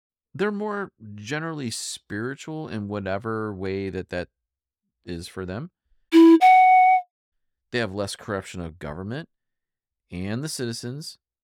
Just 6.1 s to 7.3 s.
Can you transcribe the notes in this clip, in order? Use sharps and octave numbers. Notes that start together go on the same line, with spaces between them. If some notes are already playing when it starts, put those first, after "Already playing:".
E4
F#5